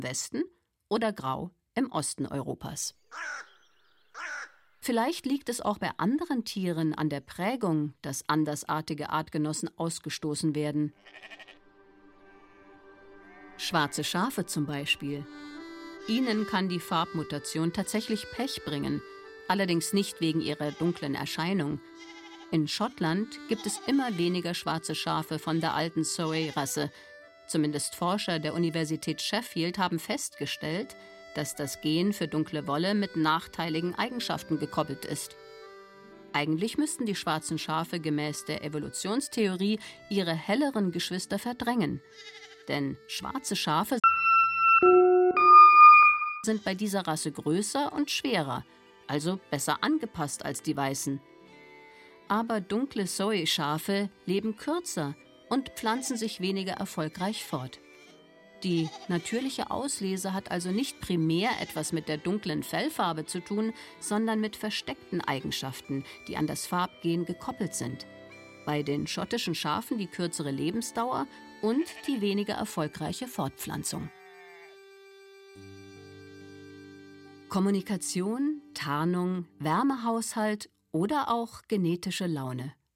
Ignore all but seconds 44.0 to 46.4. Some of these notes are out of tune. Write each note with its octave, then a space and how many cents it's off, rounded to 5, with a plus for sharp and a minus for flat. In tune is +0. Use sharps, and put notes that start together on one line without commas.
E6 +35
F#4 -30
D#6 -40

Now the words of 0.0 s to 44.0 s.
Westen oder grau im Osten Europas. Vielleicht liegt es auch bei anderen Tieren an der Prägung, dass andersartige Artgenossen ausgestoßen werden. Schwarze Schafe zum Beispiel. Ihnen kann die Farbmutation tatsächlich Pech bringen, allerdings nicht wegen ihrer dunklen Erscheinung. In Schottland gibt es immer weniger schwarze Schafe von der alten Surrey-Rasse. Zumindest Forscher der Universität Sheffield haben festgestellt, dass das Gen für dunkle Wolle mit nachteiligen Eigenschaften gekoppelt ist. Eigentlich müssten die schwarzen Schafe gemäß der Evolutionstheorie ihre helleren Geschwister verdrängen. Denn schwarze Schafe